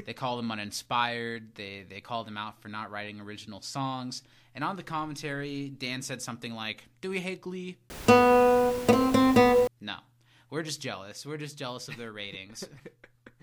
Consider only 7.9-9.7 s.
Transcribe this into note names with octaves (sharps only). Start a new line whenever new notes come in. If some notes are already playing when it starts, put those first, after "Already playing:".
B3
B3
C4
C4
B3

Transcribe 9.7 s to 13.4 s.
No, we're just jealous. We're just jealous of their ratings."